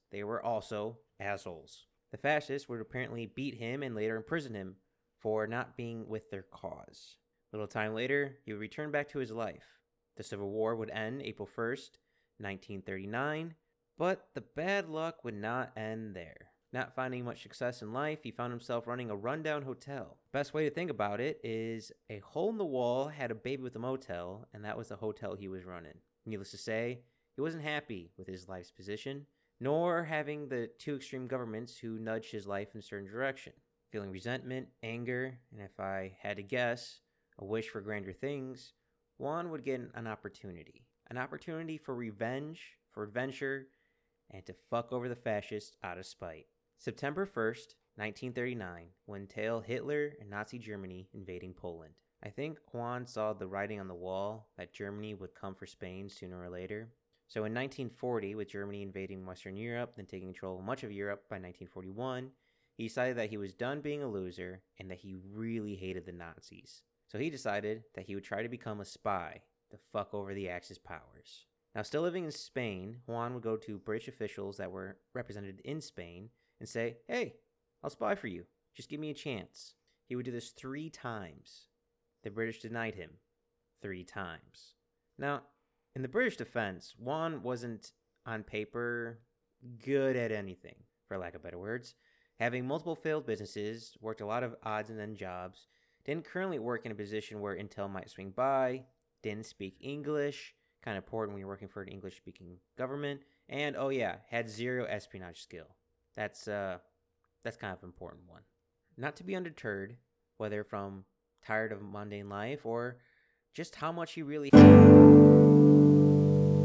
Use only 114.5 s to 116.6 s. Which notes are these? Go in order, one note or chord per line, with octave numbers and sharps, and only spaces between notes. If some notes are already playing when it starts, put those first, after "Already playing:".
G2 A#2 D3 A3 B3 D4